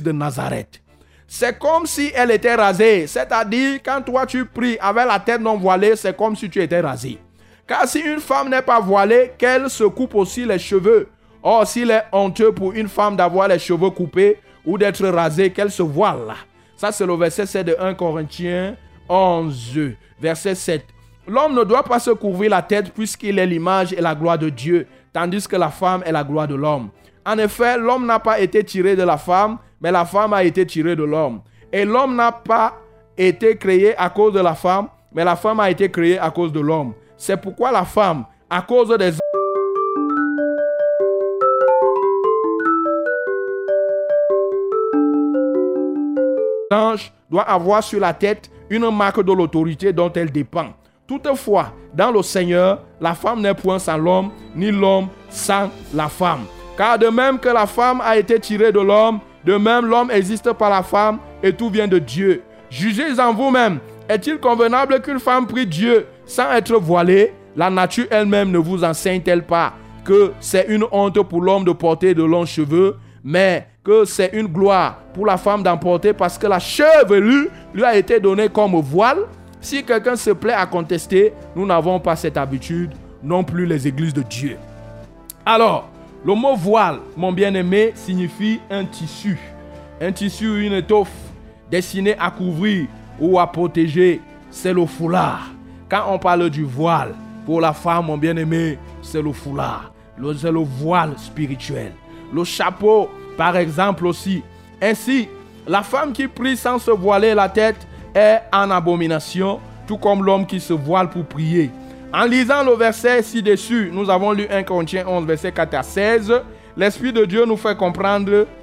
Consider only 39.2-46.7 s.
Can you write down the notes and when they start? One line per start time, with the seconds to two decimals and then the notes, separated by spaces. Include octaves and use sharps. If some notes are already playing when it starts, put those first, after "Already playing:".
Already playing: D5
39.34 G4 D6
39.55 G4
39.75 A4 D6
39.96 D4
40.10 E6
40.17 D4 F#6
40.38 D5
40.58 D5
40.79 D5
41.00 G4
41.21 G4
41.41 C5 E6
41.61 C5
41.68 A5
41.82 G4 C6
41.96 B5
42.03 G4
42.24 A4 C6
42.44 E4
42.60 F#6
42.65 E4 E6
42.85 D5
43.06 B4 F#6
43.27 G4
43.48 G4
43.68 D5
43.89 D5
44.10 D5
44.30 G4
44.52 G4
44.72 A4 E6
44.93 D4
45.14 D4
45.34 C5
45.55 F#4
45.76 D4
45.96 D4
46.17 C5
46.37 A4